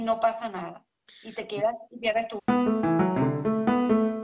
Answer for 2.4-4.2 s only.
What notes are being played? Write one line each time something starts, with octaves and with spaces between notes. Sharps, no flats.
B3
A3
E3
F#3
C3
D3
A3
B3
A3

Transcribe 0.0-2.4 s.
no pasa nada. Y te quedas y pierdes tu